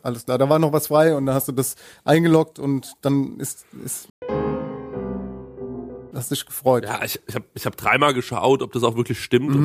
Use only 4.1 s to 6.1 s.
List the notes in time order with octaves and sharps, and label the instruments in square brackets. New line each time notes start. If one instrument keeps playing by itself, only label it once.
[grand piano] B4
D2 C3 D#3 G#3 G#4 C5
C2 B2 G3 G4 B4
C2 B2 G3 G4 B4
F4 G#4
G4 B4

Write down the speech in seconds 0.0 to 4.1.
alles klar. Da war noch was frei und dann hast du das eingeloggt und dann ist, ist